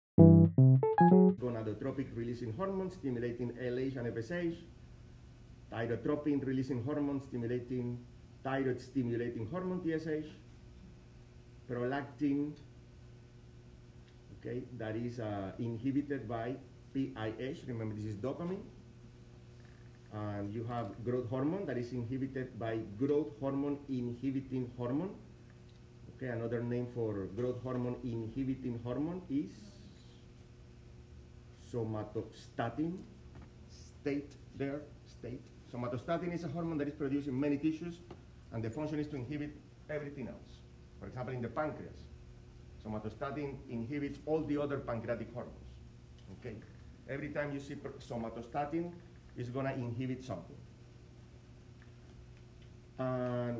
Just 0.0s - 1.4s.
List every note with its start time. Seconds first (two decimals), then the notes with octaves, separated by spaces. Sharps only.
0.18 G2 E3
0.58 C3
0.83 A4
0.98 F3 G#5
1.11 F#3 G#4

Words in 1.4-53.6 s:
gonadotropic releasing hormone, stimulating LH and FSH, thyrotropin releasing hormone, stimulating thyroid stimulating hormone, TSH, prolactin, okay, that is uh, inhibited by PIH, remember this is dopamine, and you have growth hormone that is inhibited by growth hormone inhibiting hormone, Okay, another name for growth hormone inhibiting hormone is somatostatin. State there, state. Somatostatin is a hormone that is produced in many tissues, and the function is to inhibit everything else. For example, in the pancreas, somatostatin inhibits all the other pancreatic hormones. Okay, every time you see somatostatin, it's gonna inhibit something. And